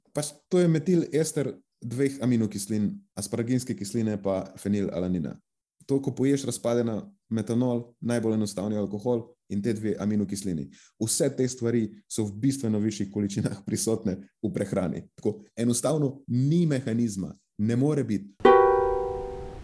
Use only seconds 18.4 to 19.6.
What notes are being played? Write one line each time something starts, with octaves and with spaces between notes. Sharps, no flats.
F#4 G4 A#4 B4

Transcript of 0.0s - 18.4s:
pač to je metil ester dveh aminokislin, asparaginske kisline pa fenilalanina. To, ko poješ, razpade na metanol, najbolj enostavni alkohol in te dve aminokislini. Vse te stvari so v bistveno višjih količinah prisotne v prehrani. Tako enostavno ni mehanizma, ne more biti.